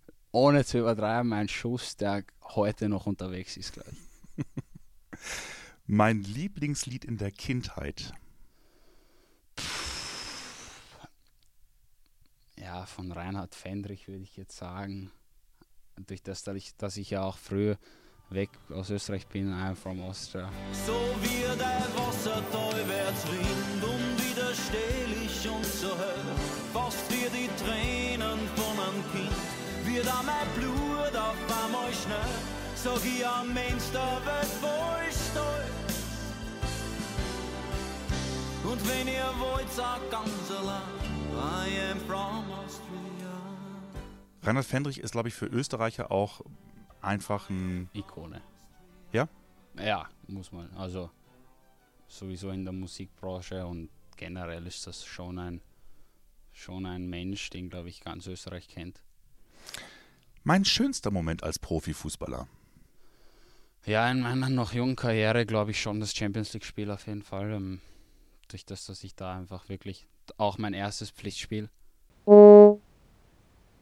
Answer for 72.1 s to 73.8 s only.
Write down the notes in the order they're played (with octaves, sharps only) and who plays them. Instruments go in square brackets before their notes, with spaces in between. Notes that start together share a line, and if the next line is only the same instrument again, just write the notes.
[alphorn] G#3